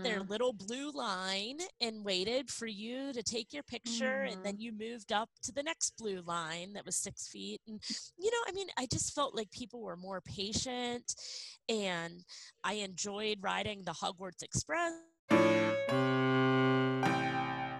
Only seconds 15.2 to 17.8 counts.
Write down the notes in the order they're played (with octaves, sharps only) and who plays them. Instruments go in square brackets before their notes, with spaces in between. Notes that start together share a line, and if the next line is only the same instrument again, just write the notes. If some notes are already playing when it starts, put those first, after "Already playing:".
[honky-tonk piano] A2 F3 D4 [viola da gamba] C#5
[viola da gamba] C3 [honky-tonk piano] C#5
[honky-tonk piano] A1 G5